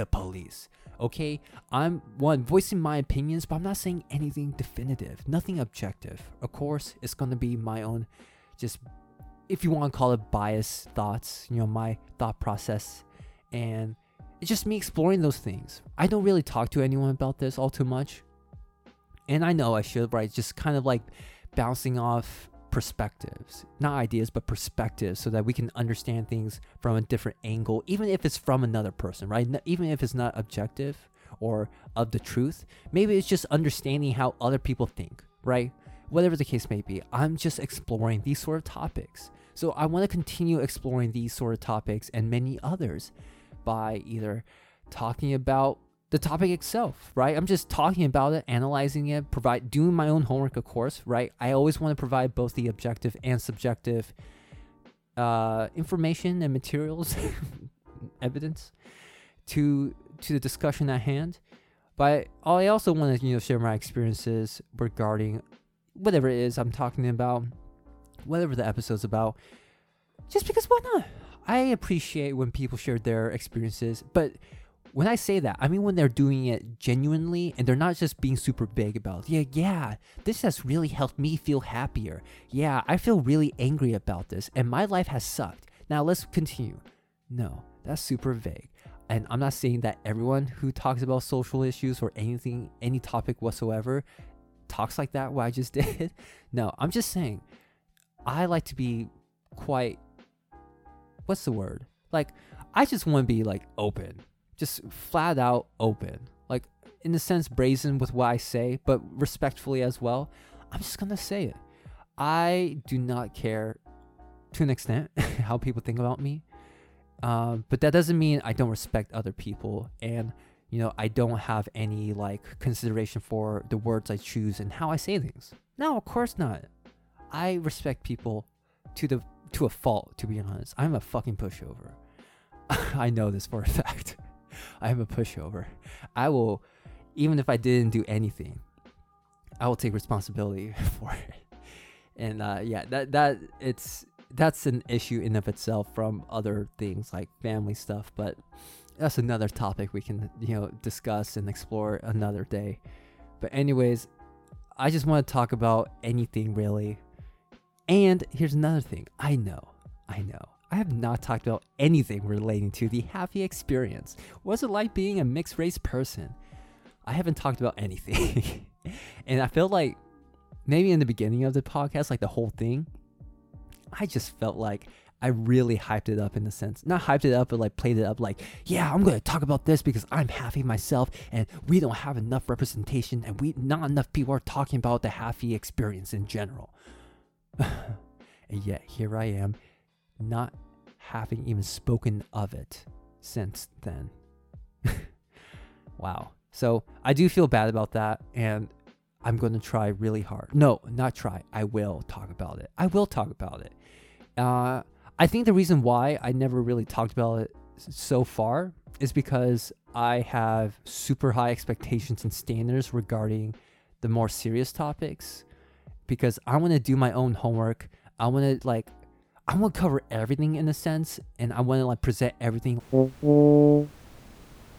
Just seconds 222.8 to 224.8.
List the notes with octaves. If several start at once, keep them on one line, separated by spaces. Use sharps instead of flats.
C3
D3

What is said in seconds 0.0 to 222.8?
police. Okay, I'm one voicing my opinions, but I'm not saying anything definitive, nothing objective. Of course, it's gonna be my own, just if you want to call it bias thoughts, you know, my thought process, and it's just me exploring those things. I don't really talk to anyone about this all too much and I know I should, right? Just kind of like bouncing off perspectives, not ideas, but perspectives, so that we can understand things from a different angle, even if it's from another person, right? Even if it's not objective or of the truth, maybe it's just understanding how other people think, right? Whatever the case may be, I'm just exploring these sort of topics. So I want to continue exploring these sort of topics and many others by either talking about the topic itself, right? I'm just talking about it, analyzing it, provide doing my own homework, of course, right? I always want to provide both the objective and subjective uh, information and materials, evidence to to the discussion at hand. But I also want to you know share my experiences regarding whatever it is I'm talking about, whatever the episode's about. Just because why not? I appreciate when people share their experiences, but when I say that, I mean when they're doing it genuinely and they're not just being super big about, yeah, yeah, this has really helped me feel happier. Yeah, I feel really angry about this and my life has sucked. Now let's continue. No, that's super vague. And I'm not saying that everyone who talks about social issues or anything, any topic whatsoever, talks like that, what I just did. no, I'm just saying I like to be quite, what's the word? Like, I just want to be like open just flat out open. Like, in a sense, brazen with what I say, but respectfully as well. I'm just gonna say it. I do not care to an extent how people think about me. Um, but that doesn't mean I don't respect other people and you know I don't have any like consideration for the words I choose and how I say things. No, of course not. I respect people to the to a fault. To be honest, I'm a fucking pushover. I know this for a fact. I am a pushover. I will, even if I didn't do anything, I will take responsibility for it. And uh, yeah, that that it's that's an issue in of itself from other things like family stuff, but that's another topic we can you know discuss and explore another day. But anyways, I just want to talk about anything really. And here's another thing. I know. I know. I have not talked about anything relating to the hapa experience. What's it like being a mixed race person? I haven't talked about anything. and I feel like maybe in the beginning of the podcast, like the whole thing, I just felt like I really hyped it up in the sense, not hyped it up, but like played it up like, yeah, I'm going to talk about this because I'm hapa myself and we don't have enough representation and we not enough people are talking about the hapa experience in general. and yet here I am, not having even spoken of it since then. wow. So I do feel bad about that and I'm going to try really hard. No, not try. I will talk about it. I will talk about it. Uh, I think the reason why I never really talked about it so far is because I have super high expectations and standards regarding the more serious topics because I want to do my own homework. I want to like I want to cover everything in a sense and I want to like present everything